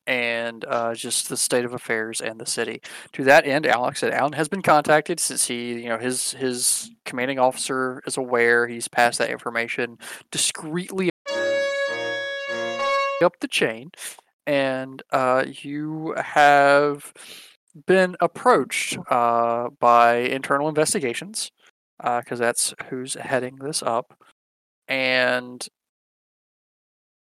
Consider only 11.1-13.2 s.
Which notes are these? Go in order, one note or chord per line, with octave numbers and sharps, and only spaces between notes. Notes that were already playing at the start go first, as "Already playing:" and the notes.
A#2 G#3 D#4 C#5
A#2 F3 A#3 D#4 C#5
A#2 F3 A#3 C#5
C#5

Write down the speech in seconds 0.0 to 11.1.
and uh, just the state of affairs and the city. To that end, Alex said Alan has been contacted since he, you know, his his commanding officer is aware. He's passed that information discreetly